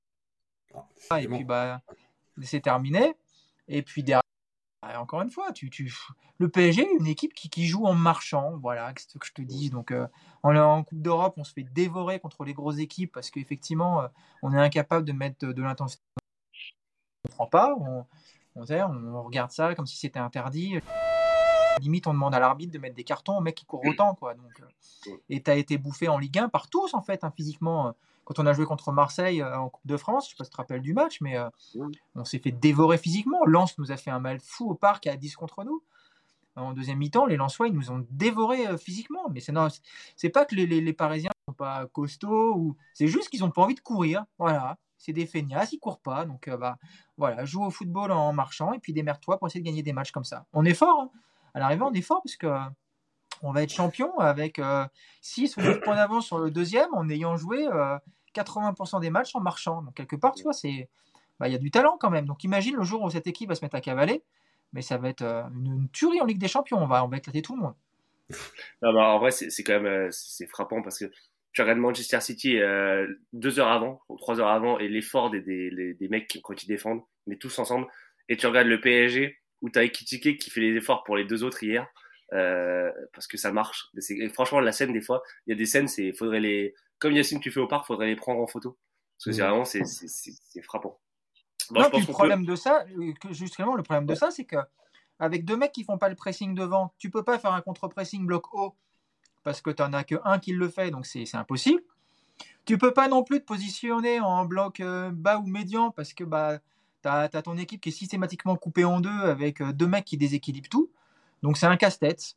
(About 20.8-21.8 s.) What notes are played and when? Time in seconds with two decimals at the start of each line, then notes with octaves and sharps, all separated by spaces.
20.92 E5